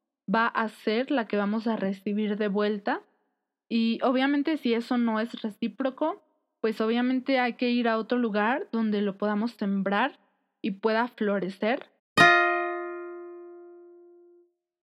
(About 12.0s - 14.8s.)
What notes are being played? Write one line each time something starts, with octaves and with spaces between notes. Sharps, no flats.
F4 D#5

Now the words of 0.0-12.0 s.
va a ser la que vamos a recibir de vuelta. Y obviamente si eso no es recíproco, pues obviamente hay que ir a otro lugar donde lo podamos sembrar y pueda florecer.